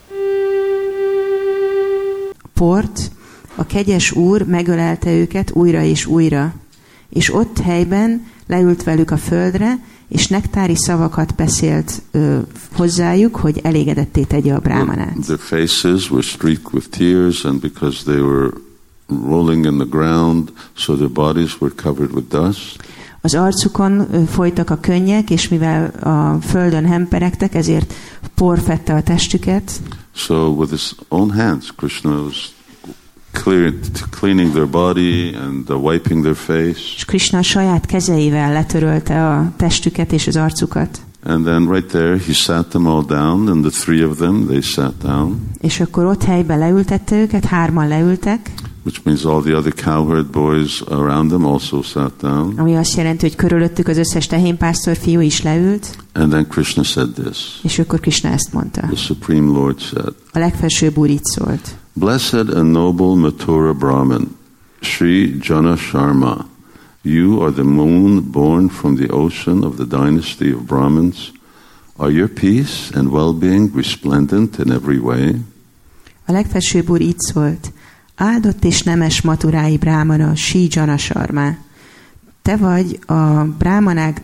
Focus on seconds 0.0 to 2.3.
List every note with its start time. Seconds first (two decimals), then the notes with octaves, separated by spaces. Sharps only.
0.11 G4
0.92 G4